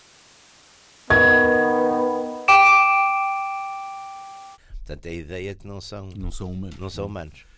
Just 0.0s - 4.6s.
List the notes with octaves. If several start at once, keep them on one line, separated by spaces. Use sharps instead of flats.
D#3 B3 G#6
G5 D6 D7 E7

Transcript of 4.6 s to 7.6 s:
Portanto, a ideia é que não são, não são humanos. Não são humanos.